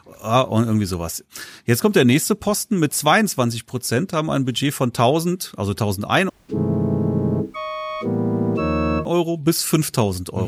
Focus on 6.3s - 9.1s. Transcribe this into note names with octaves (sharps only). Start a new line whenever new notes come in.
G2 C3 D#3 E3 G#3 A3
D#5 C#6
A2 E3 G3 A#3 B3
D#2 F3 A#3 D#4 C#5 E6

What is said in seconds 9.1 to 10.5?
Euro bis 5000 Euro.